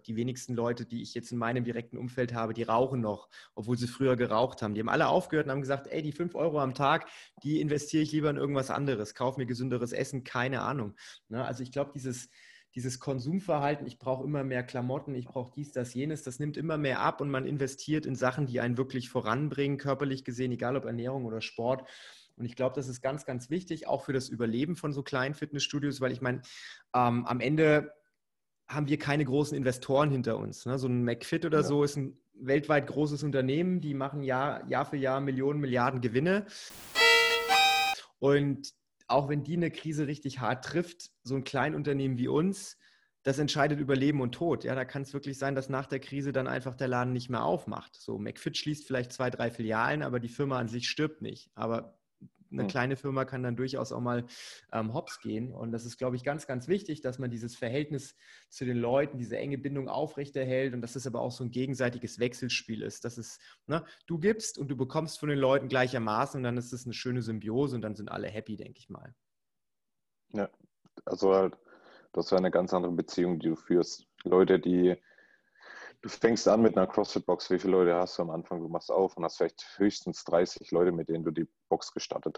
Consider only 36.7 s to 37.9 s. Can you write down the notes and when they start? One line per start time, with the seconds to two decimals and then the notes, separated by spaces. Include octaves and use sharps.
36.95 A#4 E5
37.48 G5 D#6